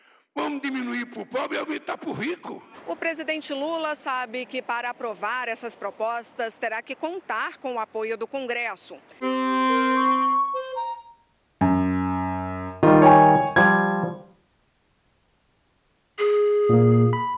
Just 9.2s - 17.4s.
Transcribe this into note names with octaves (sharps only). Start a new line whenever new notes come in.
C4 G4
A#4
C#6
C5
A#5
F#2
D#3 G3 F4
C#5 G5 G#5
F3 G3 G#6
G#4
A#2 A#3
B5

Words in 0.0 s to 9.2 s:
Vamos diminuir para o pobre e aumentar para o rico. O presidente Lula sabe que para aprovar essas propostas terá que contar com o apoio do Congresso.